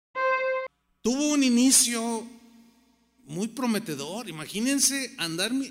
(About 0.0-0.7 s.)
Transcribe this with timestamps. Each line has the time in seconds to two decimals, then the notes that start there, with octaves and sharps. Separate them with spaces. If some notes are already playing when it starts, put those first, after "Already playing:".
0.16 C5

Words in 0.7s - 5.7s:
tuvo un inicio muy prometedor. Imagínense andar